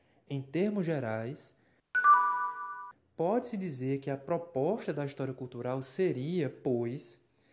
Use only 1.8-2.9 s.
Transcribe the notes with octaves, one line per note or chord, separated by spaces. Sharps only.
F#6
D6
B5